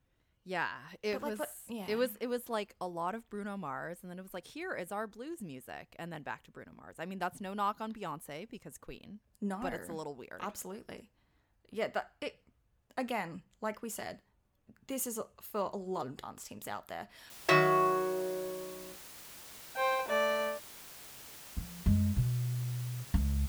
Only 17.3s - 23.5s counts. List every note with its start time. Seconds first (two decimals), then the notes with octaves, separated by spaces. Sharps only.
17.49 D#3 F#3 F#4 C#5 E5
19.77 C5 G5
20.09 A3 D5
21.57 F3
21.86 F#2 G#3
22.16 B2
23.14 C#2